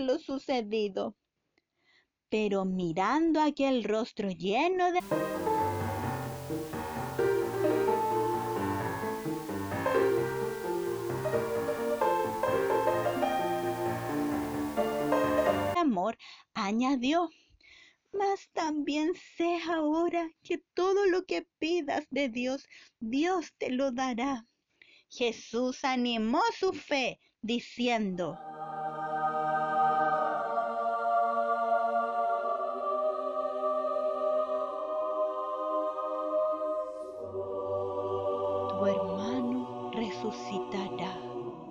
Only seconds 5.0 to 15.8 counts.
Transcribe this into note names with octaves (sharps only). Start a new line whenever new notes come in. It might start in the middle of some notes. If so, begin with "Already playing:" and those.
Already playing: G3
D#3 C5 D#5
F2
A4
G1
D#2
F1
F1
D#3
D#2
F1
A#2 G4 A#4
A#1
G4
D#4
G4 A#4
A3 A4
A#2
A#1
G2
A1
A3
D#3
G2
A1
C5
A#2 G4 A#4
C2
A3
F3
A#2
C2
D#5
A2 A#4 D5
A1
A#4 D5
A#3
D5
F3 A4 C5
A4
A2
A1 C5
G4 A#4
A#2 A4 C5
C5 D#5
A#1
D5 F5
C4
D#5 G5
F3
A#2
A#1
D3
D2
D2
A3 D5 F5
D3
C5 D#5
D2
D#5
G2 D5 F5